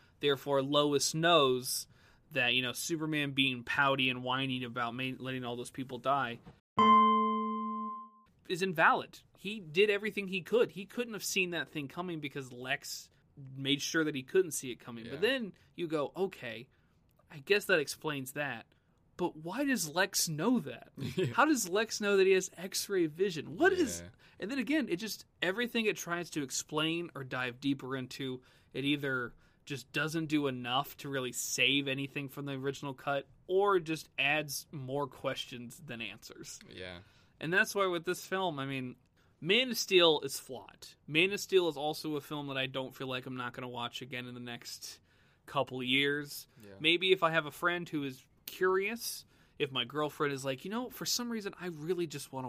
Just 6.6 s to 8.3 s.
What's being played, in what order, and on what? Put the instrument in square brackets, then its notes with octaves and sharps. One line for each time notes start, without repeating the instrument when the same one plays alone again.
[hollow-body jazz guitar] A3 [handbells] C6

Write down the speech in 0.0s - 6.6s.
Therefore, Lois knows that you know Superman being pouty and whining about letting all those people die